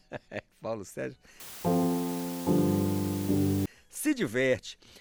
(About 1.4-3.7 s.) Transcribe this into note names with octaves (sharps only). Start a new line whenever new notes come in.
F3 C4 F4 A4
G2 D3 F3
G2 D3 G3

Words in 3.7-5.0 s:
se diverte.